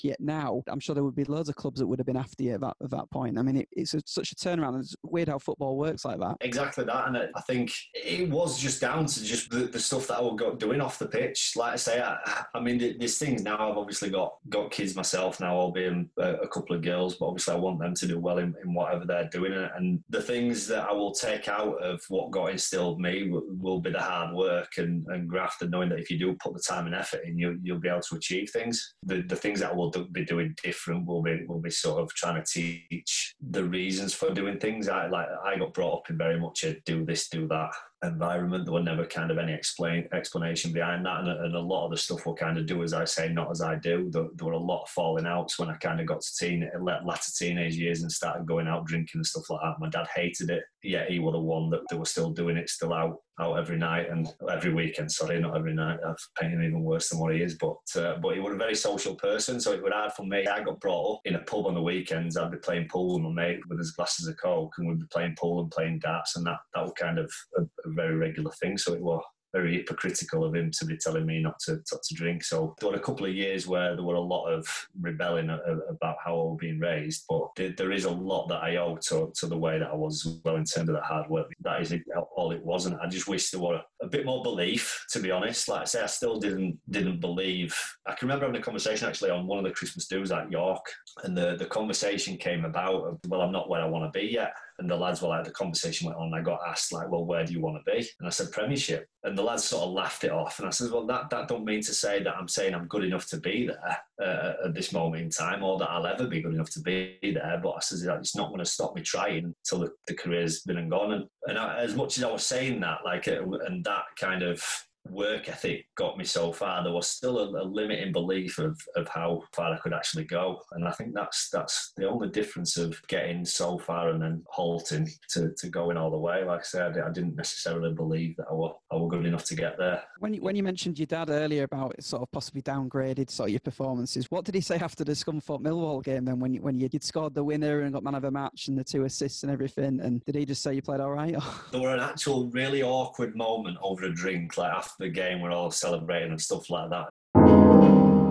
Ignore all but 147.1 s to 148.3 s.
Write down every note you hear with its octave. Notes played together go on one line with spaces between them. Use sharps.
F2 D3 G#3 B3 D#4
D#3 G3 C4